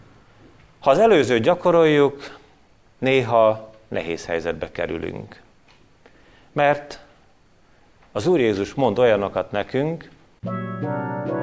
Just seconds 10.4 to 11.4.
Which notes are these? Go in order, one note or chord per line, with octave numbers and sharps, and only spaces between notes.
A#2 F#3 G3 C#5 E5
C3 D4 A#4 F#5
D4 E4 F#4 B4 C#5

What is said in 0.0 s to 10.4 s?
Ha az előző gyakoroljuk, néha nehéz helyzetbe kerülünk. Mert az Úr Jézus mond olyanokat nekünk,